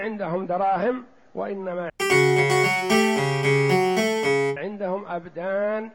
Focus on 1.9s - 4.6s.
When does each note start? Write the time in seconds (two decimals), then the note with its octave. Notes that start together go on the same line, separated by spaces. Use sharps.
2.00 G4
2.10 C#3 F#4
2.37 C#3
2.50 F#4
2.64 F#3
2.90 A3 G4
3.16 C#3
3.43 C#3
3.70 F#3
3.97 A3
4.23 C#3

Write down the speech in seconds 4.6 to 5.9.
عندهم أبدان